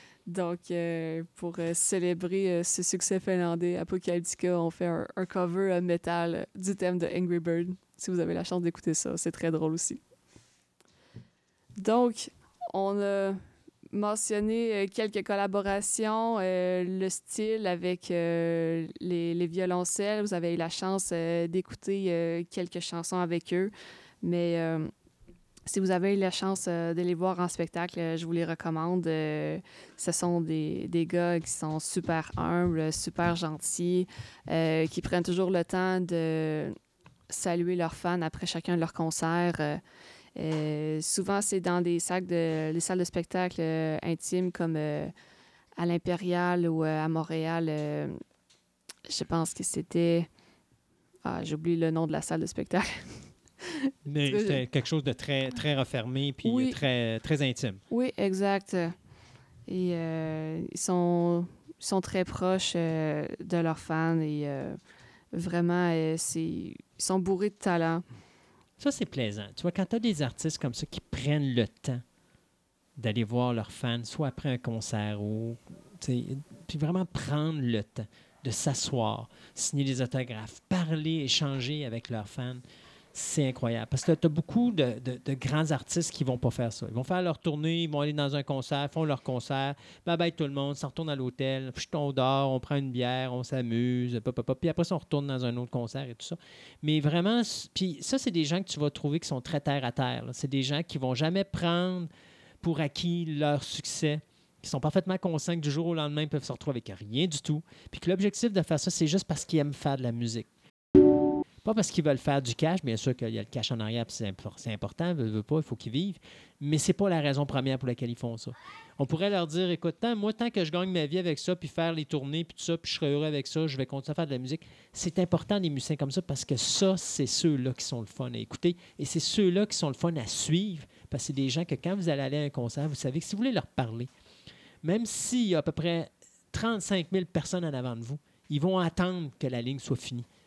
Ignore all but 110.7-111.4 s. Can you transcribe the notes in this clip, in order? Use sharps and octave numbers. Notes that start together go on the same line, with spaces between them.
D4 F#4